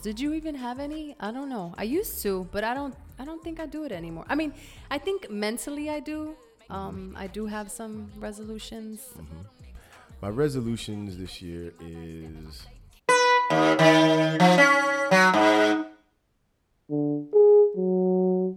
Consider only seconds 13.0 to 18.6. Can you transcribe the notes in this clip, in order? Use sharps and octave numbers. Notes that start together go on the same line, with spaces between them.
B4
D#2
D#3
F3
C#4
F#3
G#2
D3
G#4
F#3